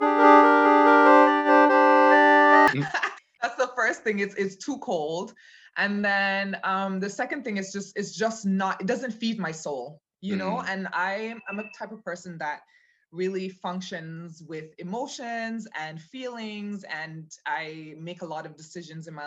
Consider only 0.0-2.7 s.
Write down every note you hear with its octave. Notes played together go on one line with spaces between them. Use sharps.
D4 G4 G#4
A#4
G#4
A#4
G#4
A#4
C5
D5
C5
D4 G4 C5
D5
D#5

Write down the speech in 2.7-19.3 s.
That's the first thing. It's it's too cold, and then um, the second thing is just it's just not. It doesn't feed my soul, you mm. know. And I'm I'm a type of person that really functions with emotions and feelings, and I make a lot of decisions in my